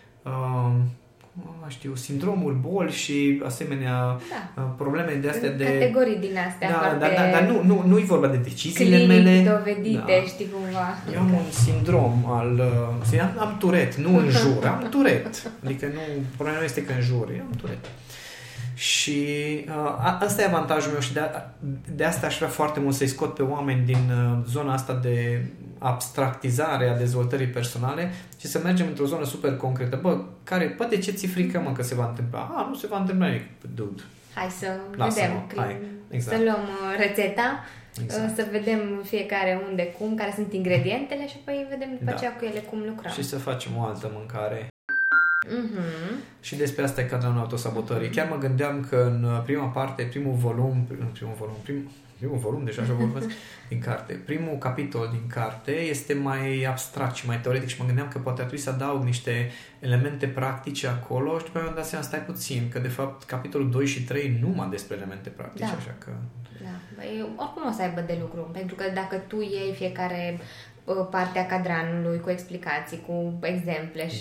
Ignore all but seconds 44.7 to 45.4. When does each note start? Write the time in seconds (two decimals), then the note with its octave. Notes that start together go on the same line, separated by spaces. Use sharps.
44.89 G6
45.12 F6